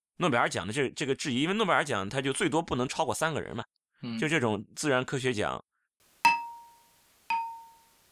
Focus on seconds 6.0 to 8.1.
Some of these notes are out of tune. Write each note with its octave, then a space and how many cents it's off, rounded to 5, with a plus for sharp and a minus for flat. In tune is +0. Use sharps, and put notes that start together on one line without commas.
A#5 +5
A#5 -30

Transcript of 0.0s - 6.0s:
诺贝尔奖的这这个质疑，因为诺贝尔奖它就最多不能超过三个人嘛，嗯，就这种自然科学奖。